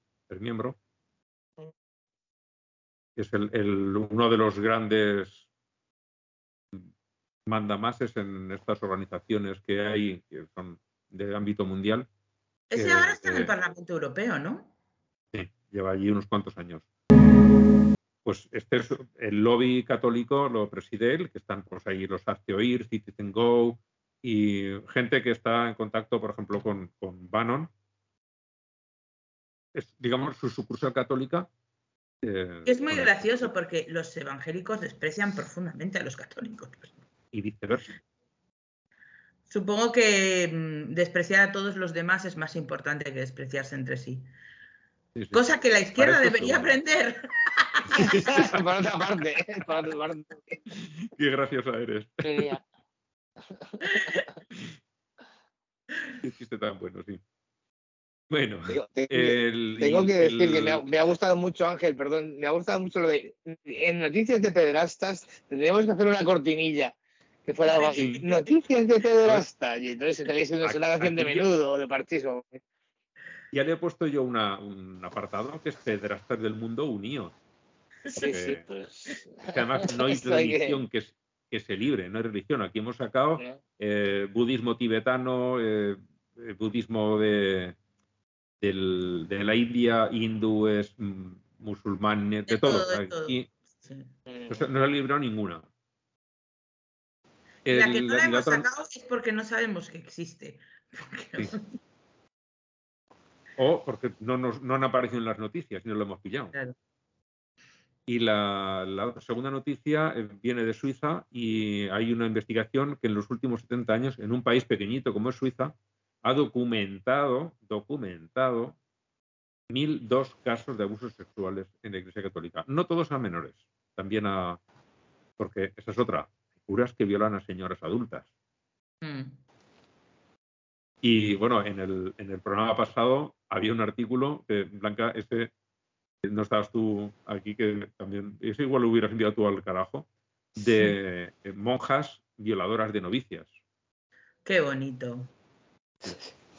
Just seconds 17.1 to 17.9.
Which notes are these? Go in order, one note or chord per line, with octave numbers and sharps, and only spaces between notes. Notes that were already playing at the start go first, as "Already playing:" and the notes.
Already playing: D#2 C#3 G#3 B3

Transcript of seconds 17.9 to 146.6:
Pues este es el lobby católico, lo preside él, que están pues ahí los Hazte Oír, Citizen Go y gente que está en contacto, por ejemplo, con, con Bannon. Es, digamos, su sucursal católica. eh, Es muy gracioso porque los evangélicos desprecian profundamente a los católicos. Y viceversa. Supongo que mm, despreciar a todos los demás es más importante que despreciarse entre sí. Sí, sí. Cosa que la izquierda debería seguro. aprender. por otra parte, por otra parte. Qué graciosa eres. Qué chiste tan bueno, sí. Bueno, Tengo, tengo- el- tengo que el- decir que me ha, me ha gustado mucho, Ángel, perdón, me ha gustado mucho lo de. En noticias de pederastas tendríamos que hacer una cortinilla que fuera algo así. Sí. Noticias de pederastas. Y entonces estaría siendo una canción de menudo o de partismo. Ya le he puesto yo una, un apartado que es Pedrastas del Mundo Unidos. Sí, sí, pues. Que además no hay religión que, es- que se libre, no hay religión. Aquí hemos sacado eh, budismo tibetano, eh, budismo de, del- de la India, hindúes, mm, musulmanes, de, De todo. todo, de todo. Aquí Sí. No se, no se ha librado ninguna. La que no la- la y la hemos otra- sacado es porque no sabemos que existe. Porque- Sí. O porque no, nos, no han aparecido en las noticias y no lo hemos pillado. Claro. Y la, la segunda noticia eh, viene de Suiza y hay una investigación que en los últimos 70 años, en un país pequeñito como es Suiza, ha documentado, documentado 1.002 casos de abusos sexuales en la Iglesia Católica. No todos a menores, también a... Porque esa es otra. Curas que violan a señoras adultas. Mm. Y bueno, en el, en el programa pasado había un artículo que, Blanca, ese no estabas tú aquí, que también, ese igual lo hubieras enviado tú al carajo, de eh, monjas violadoras de novicias. Qué bonito.